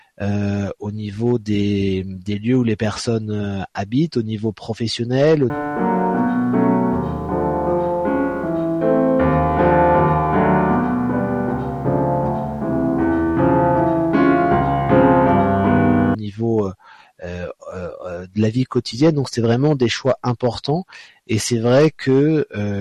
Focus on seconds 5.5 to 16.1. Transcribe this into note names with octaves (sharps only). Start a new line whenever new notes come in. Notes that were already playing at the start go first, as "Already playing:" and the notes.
Already playing: D3
F#3 A#3
B2
F#3 A3 C#4
D#2
D3 F3 A3
F3
G#3 C#4
E3
A3 C4
D#2
D3 F3
D#2
D3 F#3 A3
B2
G3 B3
C#2
C#3 F3 A3 D4
D2
C3 E3 G#3
E2
C#3 F3
E3
G#3 C#4 F4
C#2
C#3 F3 G#3 C4
G2
D#3 G#3 B3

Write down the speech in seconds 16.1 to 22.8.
niveau de la vie quotidienne. Donc c'est vraiment des choix importants et c'est vrai que